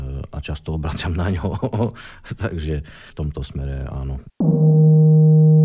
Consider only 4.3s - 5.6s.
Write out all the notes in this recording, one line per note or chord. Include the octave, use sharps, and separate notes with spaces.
D#3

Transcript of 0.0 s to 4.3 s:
a často obraciam na ňo. Takže v tomto smere áno.